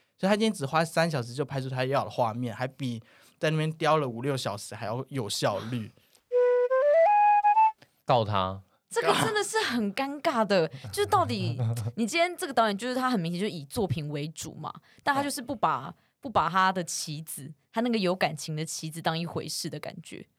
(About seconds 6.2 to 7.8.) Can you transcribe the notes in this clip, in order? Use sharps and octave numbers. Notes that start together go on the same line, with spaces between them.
B4
C5
D5
E5
G#5
G#5
A5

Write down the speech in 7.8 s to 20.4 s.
告他，这个真的是很尴尬的，就是到底你今天这个导演，就是他很明显就是以作品为主嘛，但他就是不把不把他的棋子，他那个有感情的棋子当一回事的感觉。